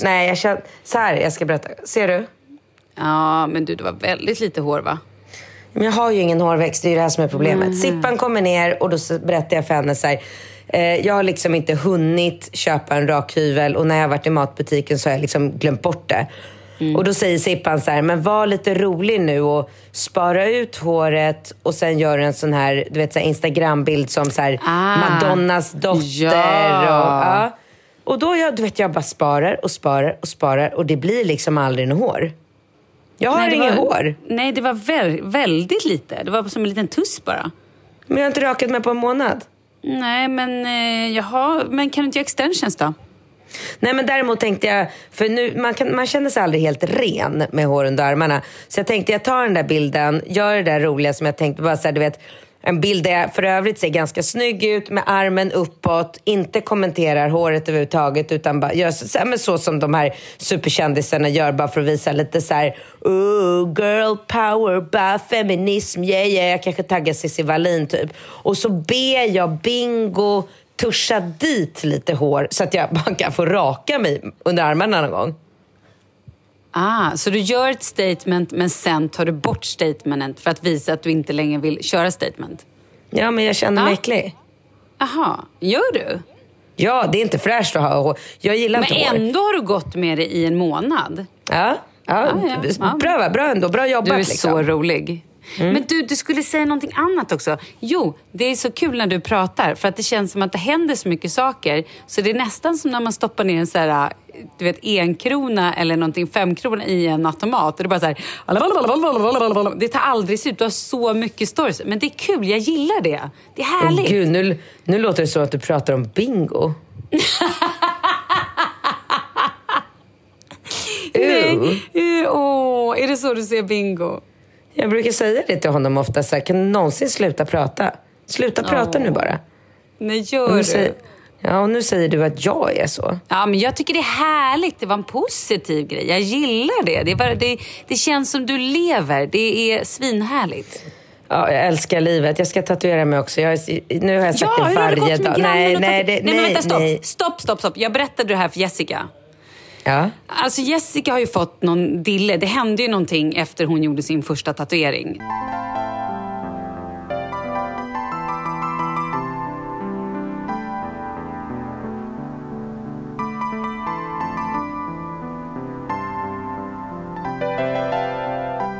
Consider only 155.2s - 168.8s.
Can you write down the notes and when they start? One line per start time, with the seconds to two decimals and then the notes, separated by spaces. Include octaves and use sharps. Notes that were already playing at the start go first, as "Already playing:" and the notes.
Already playing: A2 G5 B5
155.30 A5 C6
155.41 C4
155.48 G5
155.52 F5 A5
155.75 A2 E5 G5
156.09 G3
156.43 F2
156.77 F2
157.10 C3 D5 F5
157.32 B5 D6
157.44 B3
157.55 G5 B5
157.78 B3 G5 B5
157.95 A5 C6
158.12 E3 C6 E6
158.28 B5 D6
158.45 E3 B5 D6
158.62 C6 E6
158.79 E3 B5 D6
158.96 B5 D6
159.13 C3 A5 C6
159.47 D4
159.81 G3
160.15 D4
160.48 A3 G5 B5
160.82 E2
161.16 E2
161.50 B2
161.83 A3
162.18 D3
162.51 A3
162.86 D3
163.19 A3 B5 D6
163.41 B5 D6
163.52 A3
163.64 B5 D6
163.87 E3 A5 C6
164.20 F2 A5 C6
164.37 B5 D6
164.54 D4 B5 D6
164.88 E3
165.22 B3
165.56 C3
165.89 G2 A5 C6
166.23 G2
166.57 G2
166.92 F3
167.16 A5
167.25 C3 G5 B5
167.41 B4 D5
167.58 C3 C5 E5
167.75 E5 G5
167.92 C3 F5 A5
168.26 C3
168.60 G3 G5 B5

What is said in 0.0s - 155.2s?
nej. Jag känner... Så här, jag ska berätta. Ser du? Ja, men du, det var väldigt lite hår va? Men jag har ju ingen hårväxt, det är ju det här som är problemet. Sippan kommer ner och då berättar jag för henne så här. Eh, jag har liksom inte hunnit köpa en rakhyvel och när jag har varit i matbutiken så har jag liksom glömt bort det. Och då säger Sippan så här, men var lite rolig nu och spara ut håret och sen gör en sån här, du vet, så här Instagram-bild som så här Ah. Madonnas dotter. Ja. Och, ja. och då, jag, du vet, jag bara sparar och sparar och sparar och det blir liksom aldrig något hår. Jag har Nej, inget var, hår. Nej, det var vä- väldigt lite. Det var som en liten tuss bara. Men jag har inte rakat mig på en månad. Nej, men eh, jaha, men kan du inte göra extensions då? Nej men däremot tänkte jag, för nu, man, kan, man känner sig aldrig helt ren med hår under armarna. Så jag tänkte jag tar den där bilden, gör det där roliga som jag tänkte, bara så här, du vet, en bild där jag för övrigt ser ganska snygg ut med armen uppåt, inte kommenterar håret överhuvudtaget utan bara gör så, så, här, så som de här superkändisarna gör bara för att visa lite så här, girl power, bara feminism, yeah yeah. Jag kanske taggar Cissi Wallin typ. Och så ber jag Bingo tuscha dit lite hår så att jag bara kan få raka mig under armarna någon gång. Ah, så du gör ett statement men sen tar du bort statementet för att visa att du inte längre vill köra statement? Ja, men jag känner mig Ja. äcklig. Jaha, gör du? Ja, det är inte fräscht att ha hår. Jag gillar Men inte hår. ändå har du gått med det i en månad. Ja, ja. Ja, ja. Bra, bra ändå. Bra jobbat. Du är liksom. så rolig. Mm. Men du, du skulle säga någonting annat också. Jo, det är så kul när du pratar för att det känns som att det händer så mycket saker. Så det är nästan som när man stoppar ner en så här, du vet, enkrona eller någonting, femkrona i en automat. Och det är bara så här, det tar aldrig slut. Du har så mycket stories. Men det är kul, jag gillar det. Det är härligt. Gud, nu, nu låter det som att du pratar om bingo. Nej. Åh, är det så du ser bingo? Jag brukar säga det till honom ofta. Så här, kan du någonsin sluta prata? Sluta prata nu bara. Nej, gör du? säger, ja, och nu säger du att jag är så. Ja, men jag tycker det är härligt. Det var en positiv grej. Jag gillar det. Det, bara, det, det känns som du lever. Det är svinhärligt. Ja, jag älskar livet. Jag ska tatuera mig också. Jag, nu har jag sagt Ja, det varje dag. grannen? Nej, nej, det, nej, men vänta, stopp. nej. stopp, stopp, stopp. Jag berättade det här för Jessica. Ja. Alltså Jessica har ju fått någon dille. Det hände ju någonting efter hon gjorde sin första tatuering.